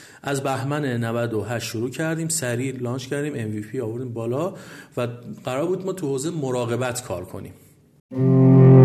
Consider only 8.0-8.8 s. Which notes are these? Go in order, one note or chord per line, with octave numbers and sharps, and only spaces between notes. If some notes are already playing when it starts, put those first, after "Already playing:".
C3 F3